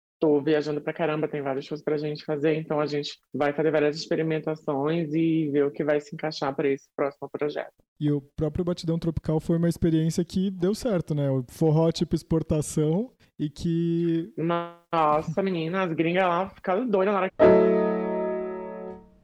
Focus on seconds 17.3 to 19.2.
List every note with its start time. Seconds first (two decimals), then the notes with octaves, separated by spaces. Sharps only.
17.39 F#3 A3 E4 A4 D#5